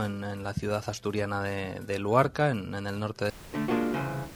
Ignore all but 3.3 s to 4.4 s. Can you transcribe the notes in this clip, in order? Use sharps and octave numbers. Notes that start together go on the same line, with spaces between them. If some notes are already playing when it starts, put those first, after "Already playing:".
D3 A3
G#3 A#3 D4 F4 F#4
C2 C#3 E3 C5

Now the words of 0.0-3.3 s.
en, en la ciudad asturiana de, de Luarca, en, en el norte de